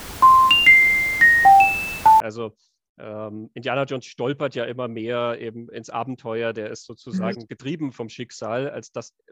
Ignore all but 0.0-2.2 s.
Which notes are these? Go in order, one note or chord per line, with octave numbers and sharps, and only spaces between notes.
C6
F7
C7
A#6
G5
E7
A5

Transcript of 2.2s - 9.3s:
Also ähm, Indiana Jones stolpert ja immer mehr eben ins Abenteuer, der ist sozusagen mhm. getrieben vom Schicksal, als das,